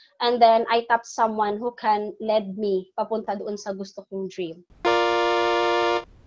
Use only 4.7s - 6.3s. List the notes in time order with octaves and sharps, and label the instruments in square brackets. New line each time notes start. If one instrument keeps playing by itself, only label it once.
[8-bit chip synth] F4 A#4 D5